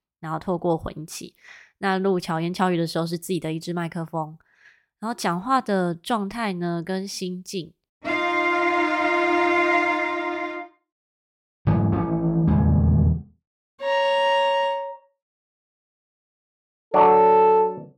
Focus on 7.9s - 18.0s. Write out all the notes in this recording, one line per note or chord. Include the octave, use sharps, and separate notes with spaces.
D#4 F4 F5
G#2 E3 F#3 G#3
E3 F3 A3 C#4
D#1 E2 C#3 G#3
C#5 A#5
F#3 D4 A4